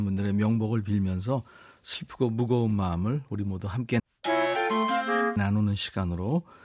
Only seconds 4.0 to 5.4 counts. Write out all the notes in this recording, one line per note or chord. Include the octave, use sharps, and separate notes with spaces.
E4 F4 C#5 G#5
F4 A4 G5
A3 C6
C4 F5
A#3 G#4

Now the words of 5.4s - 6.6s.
나누는 시간으로